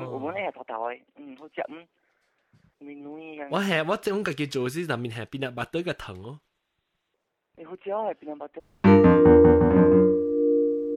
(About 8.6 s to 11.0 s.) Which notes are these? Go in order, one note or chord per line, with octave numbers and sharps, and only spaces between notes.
G2 D4 F4 A#4
F2
E2
E2
E2
F#2
F2
F#2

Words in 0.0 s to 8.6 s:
澳门咧系土豆嘅，嗯，好食嗯。面浓嘅。我系我整个嘅做是内面系变咗白多嘅糖咯。你好似系变咗白多。